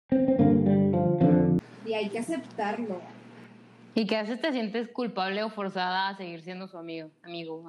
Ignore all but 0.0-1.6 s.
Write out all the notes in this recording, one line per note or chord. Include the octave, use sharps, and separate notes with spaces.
C4
C4
G2 D3 A#3
G3
F3
F2 D3 F3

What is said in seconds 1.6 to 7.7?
y hay que aceptarlo. Y que a veces te sientes culpable o forzada a seguir siendo su amigo, amigo,